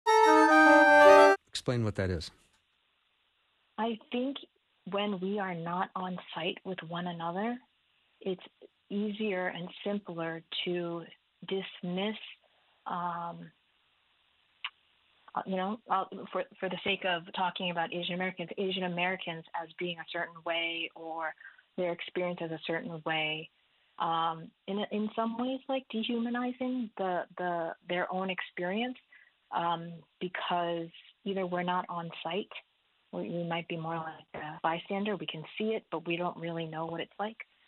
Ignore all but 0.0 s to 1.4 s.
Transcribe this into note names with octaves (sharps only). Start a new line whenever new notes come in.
A4 A#5
D#4 A#5
A5
D#4 G5
D4
D4
D5
G4 D#5
E5